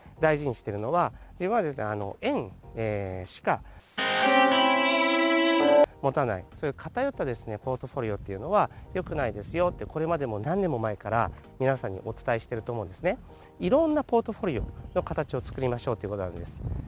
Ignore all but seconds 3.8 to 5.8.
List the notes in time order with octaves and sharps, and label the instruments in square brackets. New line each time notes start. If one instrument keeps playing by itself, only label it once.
[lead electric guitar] G#3 C4
[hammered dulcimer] C4 C#4 [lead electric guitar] G4
[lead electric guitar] E4
[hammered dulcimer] D3